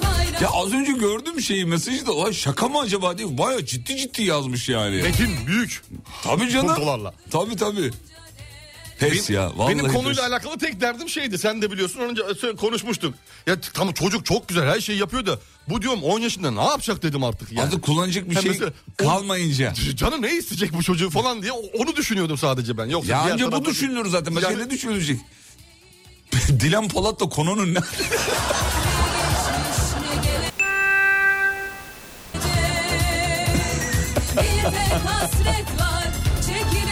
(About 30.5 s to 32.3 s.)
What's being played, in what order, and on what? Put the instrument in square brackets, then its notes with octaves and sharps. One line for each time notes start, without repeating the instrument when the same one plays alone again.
[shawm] G4 [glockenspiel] E7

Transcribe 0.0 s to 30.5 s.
bayrak Ya az önce gördüğüm şeyi mesajı da "Ulan şaka mı acaba diye baya ciddi ciddi yazmış yani. Metin büyük. Tabii canım. Puntolarla. Tabii tabii. Pes ya vallahi Benim konuyla pes. alakalı tek derdim şeydi. Sen de biliyorsun önce sö- konuşmuştuk. Ya t- tamam çocuk çok güzel her şeyi yapıyor da bu diyorum 10 yaşında ne yapacak dedim artık yani. Artık kullanacak bir Ha, şey mesela kalmayınca. Canı ne isteyecek bu çocuğu falan diye onu düşünüyordum sadece ben. Yoksa Ya anca bu düşünülür zaten. Başka Yani- ne düşünülecek? Dilan Polat'la konunun ne?